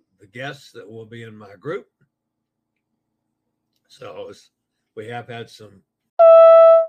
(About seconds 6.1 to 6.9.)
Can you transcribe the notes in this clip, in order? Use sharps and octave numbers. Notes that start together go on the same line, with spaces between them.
E5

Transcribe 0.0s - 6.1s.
the guests that will be in my group. So we have had some